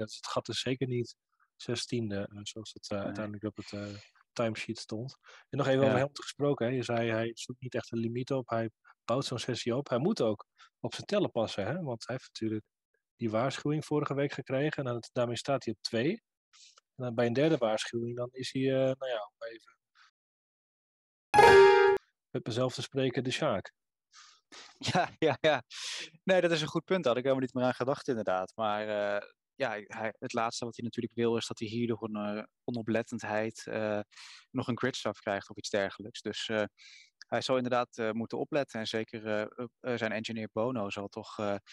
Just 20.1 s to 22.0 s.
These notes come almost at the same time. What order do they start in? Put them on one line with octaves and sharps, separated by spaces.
G#5 G#4 A#4 G4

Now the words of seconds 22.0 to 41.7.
met mezelf te spreken, de Sjaak. Ja, ja, ja. Nee, dat is een goed punt. Daar had ik helemaal niet meer aan gedacht, inderdaad. Maar uh, ja, hij, het laatste wat hij natuurlijk wil, is dat hij hier door een uh, onoplettendheid nog een gridstraf krijgt of iets dergelijks. Dus hij zal inderdaad moeten opletten. En zeker zijn engineer Bono zal toch